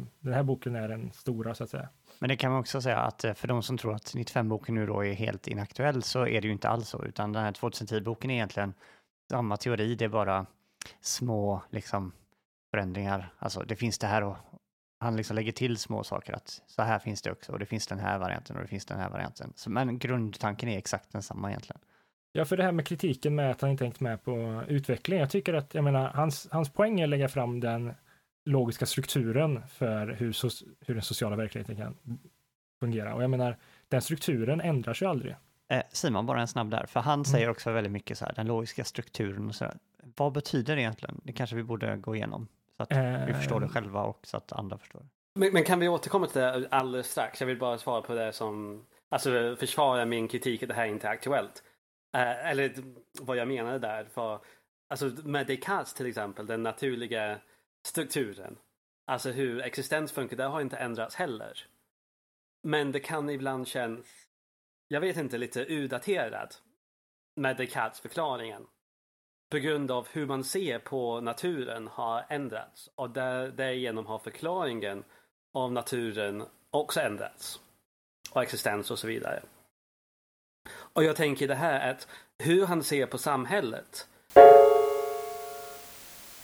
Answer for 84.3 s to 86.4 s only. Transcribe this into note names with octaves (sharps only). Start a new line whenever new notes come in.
G#4 A4 C#5 F5